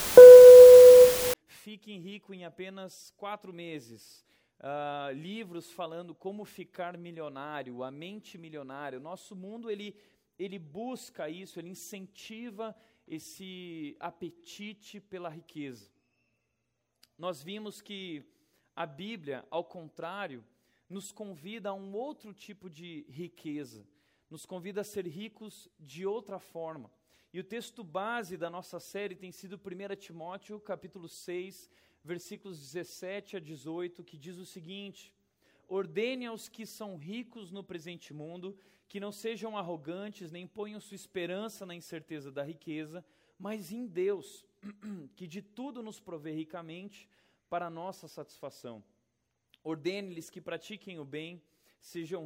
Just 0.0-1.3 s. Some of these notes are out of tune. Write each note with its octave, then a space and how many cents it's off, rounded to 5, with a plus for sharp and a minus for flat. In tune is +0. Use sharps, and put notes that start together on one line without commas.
B4 +15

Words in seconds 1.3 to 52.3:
fique rico em apenas quatro meses. Uh, livros falando como ficar milionário, a mente milionária. O nosso mundo ele, ele busca isso, ele incentiva esse apetite pela riqueza. Nós vimos que a Bíblia, ao contrário, nos convida a um outro tipo de riqueza, nos convida a ser ricos de outra forma. E o texto base da nossa série tem sido 1 Timóteo, capítulo 6, versículos 17 a 18, que diz o seguinte: Ordene aos que são ricos no presente mundo, que não sejam arrogantes, nem ponham sua esperança na incerteza da riqueza, mas em Deus, que de tudo nos provê ricamente para nossa satisfação. Ordene-lhes que pratiquem o bem, sejam